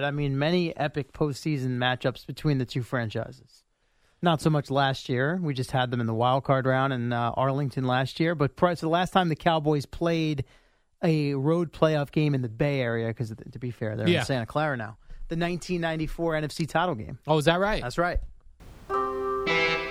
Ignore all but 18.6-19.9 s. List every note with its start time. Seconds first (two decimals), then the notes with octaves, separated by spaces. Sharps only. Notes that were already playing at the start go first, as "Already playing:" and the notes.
18.90 C4 G4
19.47 E4 B4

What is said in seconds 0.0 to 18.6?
I mean, many epic postseason matchups between the two franchises. Not so much last year. We just had them in the wild card round in uh, Arlington last year. But prior to the last time the Cowboys played a road playoff game in the Bay Area, because to be fair, they're Yeah. in Santa Clara now. The 1994 NFC title game. Oh, is that right? That's right.